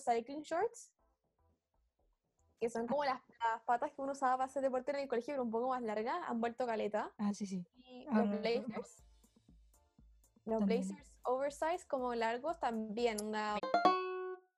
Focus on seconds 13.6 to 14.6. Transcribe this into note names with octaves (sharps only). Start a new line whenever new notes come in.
C5
F5
F#4